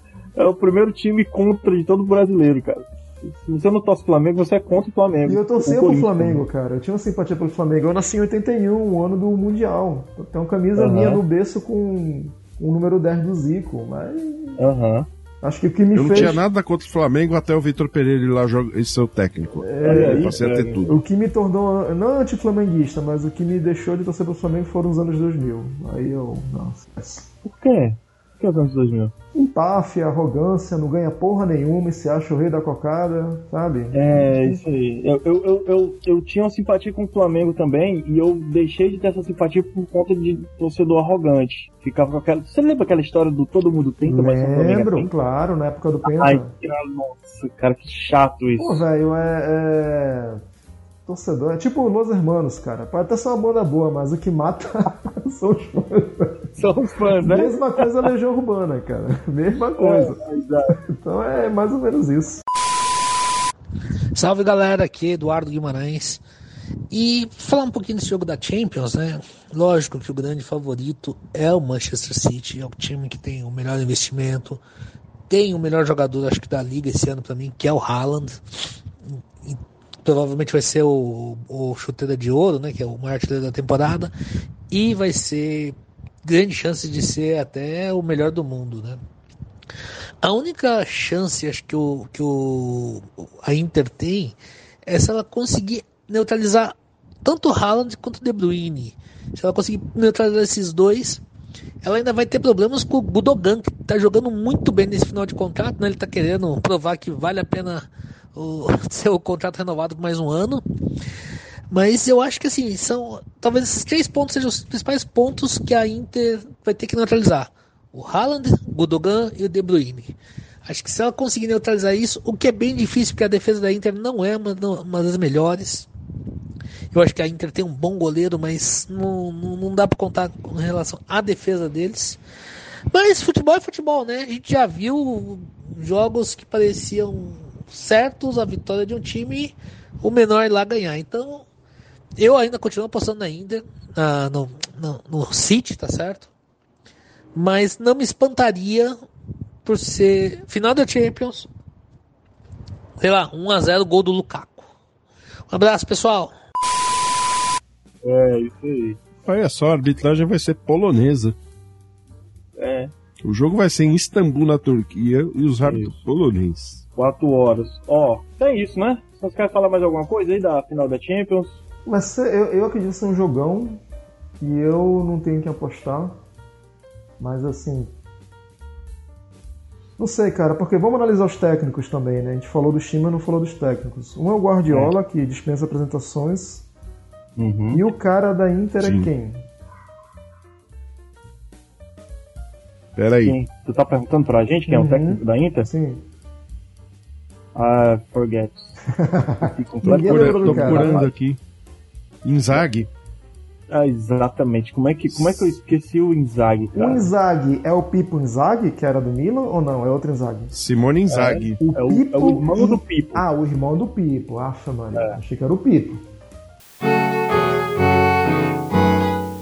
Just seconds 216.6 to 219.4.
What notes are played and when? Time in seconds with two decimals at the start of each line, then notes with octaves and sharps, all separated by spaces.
216.81 C#3 F#3 A3 F#4 A4
217.28 E2 B2 F#3 A3 G#4
217.76 F#2 C#3 F#3 F#4 A4
218.23 C#3 E3 B3 D#4
218.71 F#2 D#3 F#3 A3 G#4 B4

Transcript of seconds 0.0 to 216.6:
É o primeiro time contra de todo brasileiro, cara. Se você não torce Flamengo, você é contra o Flamengo. E eu torcia O pro. Flamengo, cara. Eu tinha uma simpatia pelo Flamengo. Eu nasci em 81, o ano do Mundial. Eu tenho uma camisa Aham. minha no berço com o número 10 do Zico. Mas Aham. acho que o que me Eu não fez. tinha nada contra o Flamengo até o Vitor Pereira ir lá jogar e ser o técnico. Olha eu aí, passei a ter tudo. O que me tornou, não anti-flamenguista, mas o que me deixou de torcer pro Flamengo foram os anos 2000. Aí eu, nossa. Por quê? Que os anos 2000? Empáfia, arrogância, não ganha porra nenhuma e se acha o rei da cocada, sabe? É, isso aí. Eu, eu, eu, eu, eu tinha uma simpatia com o Flamengo também e eu deixei de ter essa simpatia por conta de torcedor arrogante. Ficava com aquela. Você lembra aquela história do todo mundo tenta, mas Flamengo é Lembro, tenta? claro, na época do Penta. Ai, nossa, cara, que chato isso. Pô, velho, é, é. Torcedor. É tipo Los Hermanos, cara. Pode até ser uma banda boa, mas o que mata são os fãs. São os fãs, né? Mesma coisa a Legião Urbana, cara. Mesma coisa. É, exato. Então é mais ou menos isso. Salve galera, aqui é Eduardo Guimarães. E falar um pouquinho desse jogo da Champions, né? Lógico que o grande favorito é o Manchester City, é o time que tem o melhor investimento, tem o melhor jogador, acho que da liga esse ano para mim, que é o Haaland. E provavelmente vai ser o, o chuteira de ouro, né? Que é o maior artilheiro da temporada. E vai ser grande chance de ser até o melhor do mundo, né? A única chance acho que, o, que o, a Inter tem é se ela conseguir neutralizar tanto o Haaland quanto o De Bruyne. Se ela conseguir neutralizar esses dois, ela ainda vai ter problemas com o Gudogan, que está jogando muito bem nesse final de contrato. Né? Ele está querendo provar que vale a pena o seu contrato renovado por mais um ano. Mas eu acho que assim, são. Talvez esses três pontos sejam os principais pontos que a Inter vai ter que neutralizar. O Haaland, o Gudogan e o De Bruyne. Acho que se ela conseguir neutralizar isso, o que é bem difícil, porque a defesa da Inter não é uma, uma das melhores. Eu acho que a Inter tem um bom goleiro, mas não, não, não dá para contar com relação à defesa deles. Mas futebol é futebol, né? A gente já viu jogos que pareciam certos a vitória de um time o menor lá ganhar. Então, eu ainda continuo apostando na Inter, ah, no, no, no City, tá certo? Mas não me espantaria por ser final da Champions, sei lá, 1x0 gol do Lukaku. Um abraço, pessoal. É, isso aí. Olha só, a arbitragem vai ser polonesa. É, O jogo vai ser em Istambul, na Turquia, e os árbitros poloneses. 4 horas. Ó, é isso, né? Vocês querem falar mais alguma coisa aí da final da Champions? Mas eu, eu acredito ser um jogão e eu não tenho que apostar. Mas assim. Não sei, cara, porque vamos analisar os técnicos também, né? A gente falou do time, mas não falou dos técnicos. Um é o Guardiola, que dispensa apresentações, Uhum. e o cara da Inter Sim. é quem? Pera aí. Tu tá perguntando pra gente quem é Uhum. o técnico da Inter? Sim. Ah, forget. Ninguém lembra do Tô cara. procurando aqui. Inzaghi. Ah, exatamente. Como é, que, como é que eu esqueci o Inzaghi, O cara? Inzaghi é o Pipo Inzaghi, que era do Milan, ou não? É outro Inzaghi? Simone Inzaghi. O É o, é o irmão do Pipo. Ah, o irmão do Pipo. Afa, mano. É. Achei que era o Pipo.